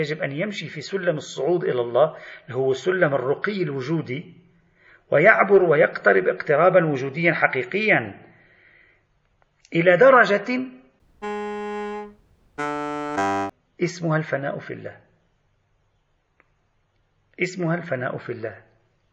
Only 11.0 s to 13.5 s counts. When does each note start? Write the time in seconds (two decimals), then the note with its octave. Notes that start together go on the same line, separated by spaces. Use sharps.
11.23 G#3
12.58 D3
13.17 G2